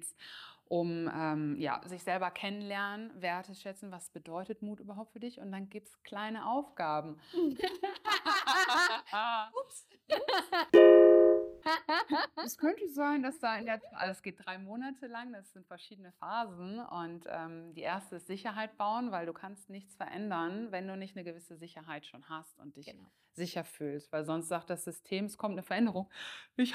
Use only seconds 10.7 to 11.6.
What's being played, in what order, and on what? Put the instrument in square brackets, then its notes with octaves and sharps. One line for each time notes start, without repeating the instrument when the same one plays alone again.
[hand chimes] F4 G#4 C5 D#5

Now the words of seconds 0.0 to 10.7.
es um ähm, ja, sich selber kennenlernen, Werte schätzen, was bedeutet Mut überhaupt für dich. Und dann gibt es kleine Aufgaben. Ups.